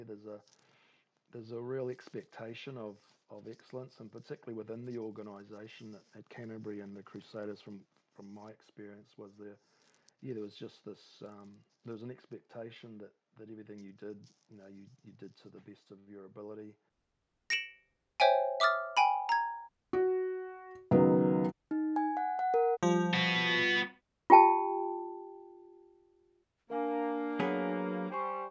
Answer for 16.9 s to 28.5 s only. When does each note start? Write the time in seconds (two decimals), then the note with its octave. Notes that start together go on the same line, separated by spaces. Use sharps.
17.50 A#6 C#7 D7 E7 F#7
18.20 C5 C#5 E5 G5 G#5
18.60 E5 D6 D#6 F6 A6
18.97 G5 G#5 B5
19.29 A#5 G#6
19.93 F#4
20.91 C#2 D#3 F#3 B3
21.71 D#4
21.96 G#5
22.17 F#5
22.39 F#5
22.54 A#4
22.83 F3 G3 F4
23.13 B3 F#4
24.30 F4 G4 G5 A5
26.70 A#3 D4 A#4 F5 G#5
27.40 F#3 B3 G#4
28.10 G3 C5 G5 G#5 C#6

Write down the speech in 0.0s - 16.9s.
There's a there's a real expectation of, of excellence, and particularly within the organisation at, Canterbury and the Crusaders, from from my experience, was there. Yeah, there was just this. Um, there was an expectation that, that everything you did, you know, you, you did to the best of your ability.